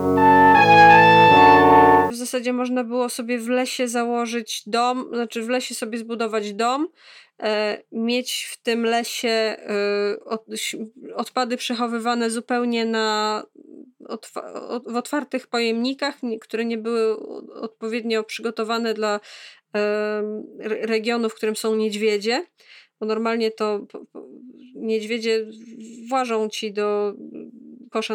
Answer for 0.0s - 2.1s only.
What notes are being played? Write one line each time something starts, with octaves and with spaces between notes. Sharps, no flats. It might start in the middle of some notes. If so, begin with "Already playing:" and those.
Already playing: F#2 C#3 F#3
A5
A2 E3 G#5
A5
F#2 D3 F#3
A5